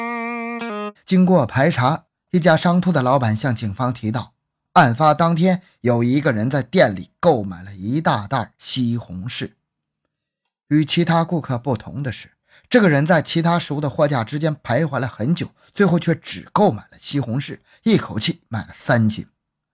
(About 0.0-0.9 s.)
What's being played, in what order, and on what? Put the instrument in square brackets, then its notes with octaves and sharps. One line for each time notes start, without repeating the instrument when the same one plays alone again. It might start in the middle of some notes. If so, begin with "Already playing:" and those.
Already playing: [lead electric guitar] A#3
A#3
G#3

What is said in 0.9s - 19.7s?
经过排查，一家商铺的老板向警方提到，案发当天有一个人在店里购买了一大袋西红柿。与其他顾客不同的是，这个人在其他食物的货架之间徘徊了很久，最后却只购买了西红柿，一口气买了三斤。